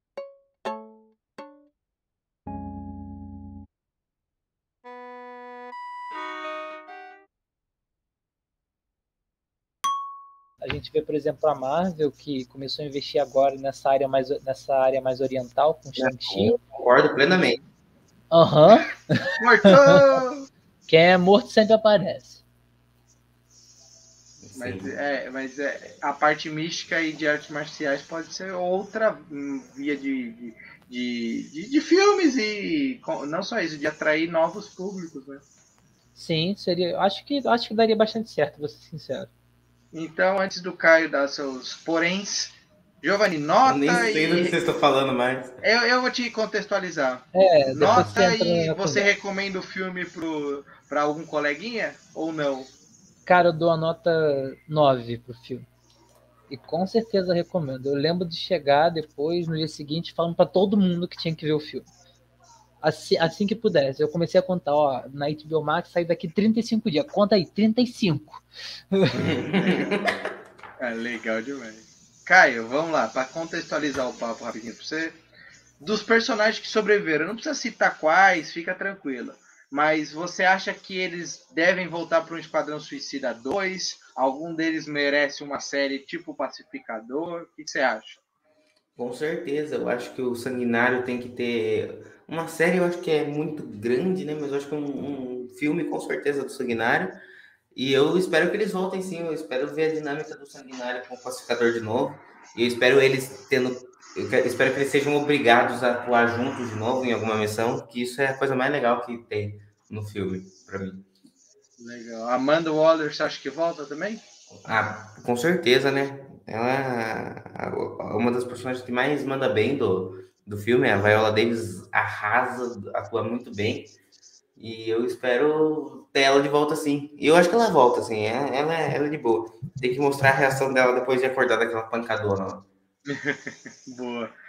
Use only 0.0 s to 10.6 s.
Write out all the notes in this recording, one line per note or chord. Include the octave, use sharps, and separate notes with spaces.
C#5
A3 A4 C#5
D4 C#5
B1 F2 G#3 C#4 G#5
B3
B5
D#4 F#4
D#5
G4 F#5
C#6